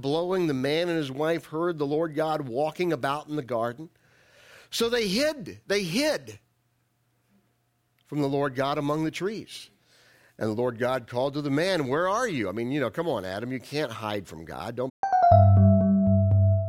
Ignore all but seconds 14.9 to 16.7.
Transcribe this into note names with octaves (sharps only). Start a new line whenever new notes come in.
G5
F#5
F5
G2 E5
G3
G3
G2
G2